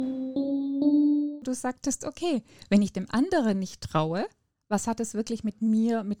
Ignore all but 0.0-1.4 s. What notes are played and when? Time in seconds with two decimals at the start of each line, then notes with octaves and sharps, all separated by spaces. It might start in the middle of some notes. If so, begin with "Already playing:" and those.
Already playing: C4
0.36 C#4
0.82 D4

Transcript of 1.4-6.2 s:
du sagtest, okay, wenn ich dem anderen nicht traue, was hat es wirklich mit mir, mit